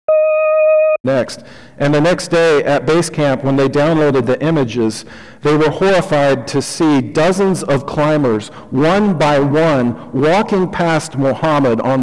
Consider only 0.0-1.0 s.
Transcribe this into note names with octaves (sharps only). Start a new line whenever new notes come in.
D#5